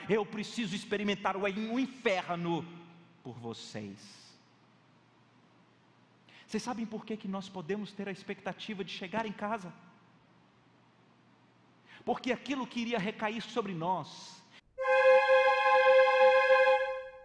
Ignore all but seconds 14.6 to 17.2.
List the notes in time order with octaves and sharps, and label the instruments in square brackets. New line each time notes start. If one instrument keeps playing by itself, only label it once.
[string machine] C5 G#5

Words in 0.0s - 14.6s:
Eu preciso experimentar o inferno por vocês. Vocês sabem por que, que nós podemos ter a expectativa de chegar em casa? Porque aquilo que iria recair sobre nós,